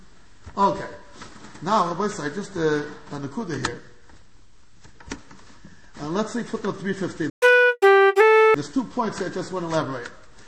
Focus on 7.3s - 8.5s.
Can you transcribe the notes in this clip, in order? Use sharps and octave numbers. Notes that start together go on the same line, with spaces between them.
B4
G4
G4
A4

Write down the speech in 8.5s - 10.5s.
There's two points here I just want to elaborate.